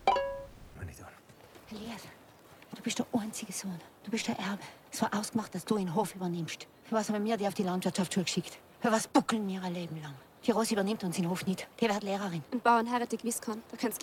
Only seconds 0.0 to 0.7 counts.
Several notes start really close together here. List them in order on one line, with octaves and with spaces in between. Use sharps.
G5 B5 C#5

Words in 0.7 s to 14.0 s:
mir nicht an. Elias, du bist der einzige Sohn. Du bist der Erbe. Es war ausgemacht, dass du den Hof übernimmst. Für was haben wir die auf die Landwirtschaft geschickt? Für was buckeln wir ein Leben lang? Die Rose übernimmt uns den Hof nicht. Die wird Lehrerin. Und Bauern heiratet gewiss kann. Da kannst